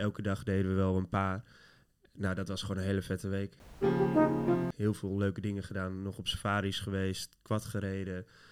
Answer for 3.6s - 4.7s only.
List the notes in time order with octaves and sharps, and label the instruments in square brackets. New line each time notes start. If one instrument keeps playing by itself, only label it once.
[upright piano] D#2 C#3 F3 [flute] G4
[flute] G4
[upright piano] D#2 C#3 F3 [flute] D#4
[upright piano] C3 F3 [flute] F4